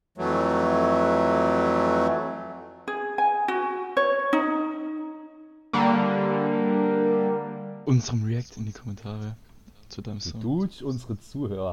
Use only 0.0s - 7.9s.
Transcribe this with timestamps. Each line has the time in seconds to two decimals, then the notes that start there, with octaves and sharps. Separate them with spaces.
0.18 F2 E3 F#3 A3
2.88 G#4
3.18 G#5
3.48 F#4
3.97 C#5
4.33 D#4
5.73 D3 G3 A#3